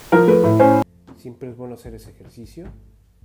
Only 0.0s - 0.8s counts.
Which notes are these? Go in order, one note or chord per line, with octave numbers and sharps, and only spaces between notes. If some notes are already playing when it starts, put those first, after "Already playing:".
F3 A#4
A3 B4
A2
C#4 C5